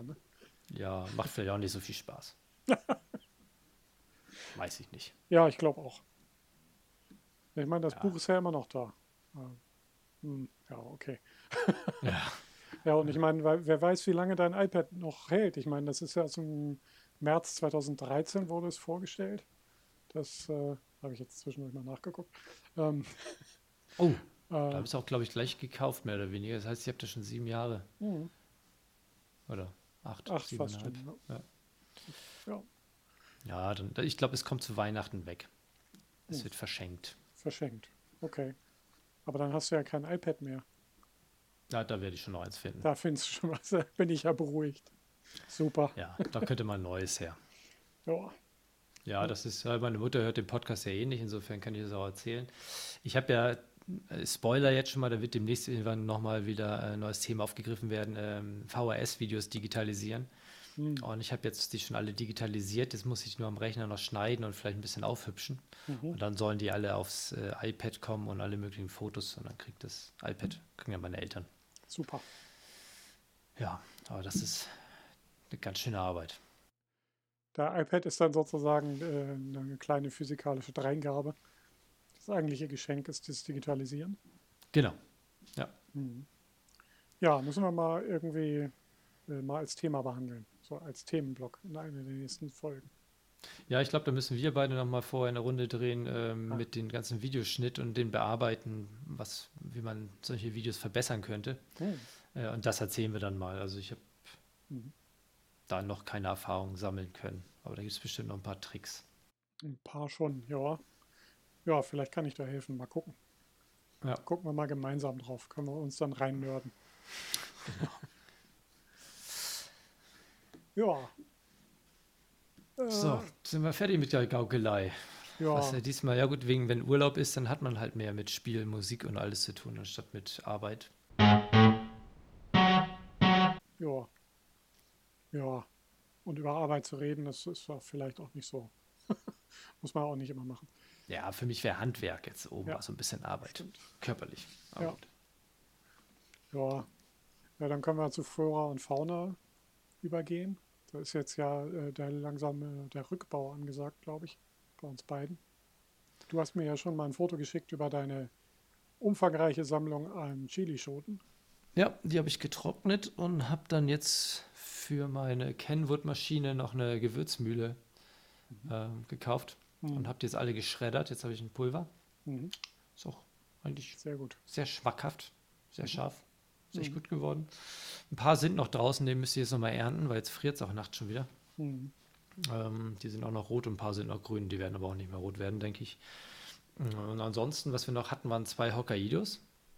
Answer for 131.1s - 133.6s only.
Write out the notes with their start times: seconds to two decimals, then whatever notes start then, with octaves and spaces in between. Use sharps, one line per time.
131.20 G#2
131.53 A2
132.55 F#3
133.22 F#3